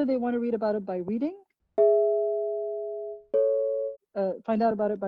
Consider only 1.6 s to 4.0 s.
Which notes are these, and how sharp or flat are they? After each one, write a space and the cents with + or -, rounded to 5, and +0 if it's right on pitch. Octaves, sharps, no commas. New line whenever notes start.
G#4 +0 E5 +0
A4 +0 C#5 +0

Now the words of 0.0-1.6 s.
they want to read about it by reading,